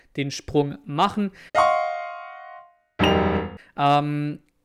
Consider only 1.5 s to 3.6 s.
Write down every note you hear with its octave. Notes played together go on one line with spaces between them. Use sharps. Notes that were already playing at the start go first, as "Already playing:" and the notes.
D#5 F5 F#5 C6 C#6
E1 F#2 G3 D#4 G5 F7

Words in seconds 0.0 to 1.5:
den Sprung machen.